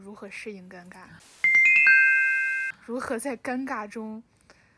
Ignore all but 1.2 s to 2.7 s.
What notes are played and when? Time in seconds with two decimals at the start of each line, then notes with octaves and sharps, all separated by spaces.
1.44 C7
1.55 C7
1.65 D#7
1.76 E7
1.87 G6